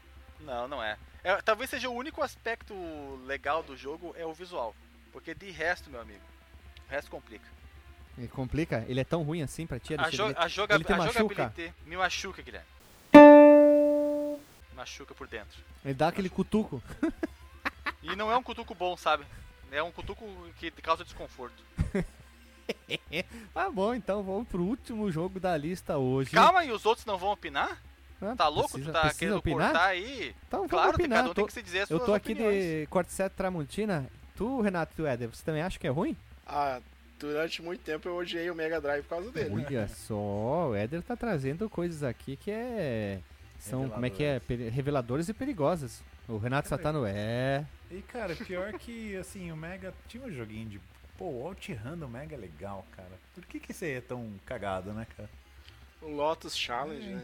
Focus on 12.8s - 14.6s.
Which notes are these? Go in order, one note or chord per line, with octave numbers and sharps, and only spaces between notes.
D4